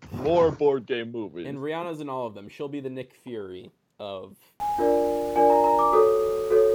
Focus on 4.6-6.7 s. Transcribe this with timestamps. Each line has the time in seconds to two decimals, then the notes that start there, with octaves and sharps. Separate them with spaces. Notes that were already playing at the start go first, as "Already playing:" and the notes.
Already playing: G#5
4.78 D4 F4 A#4 D5
5.36 D4 F4 A#4 D5 G#5
5.50 A#5
5.64 A#5
5.79 D6
5.93 F#4 A4 C#5 D#6
6.50 F#4 A4 C#5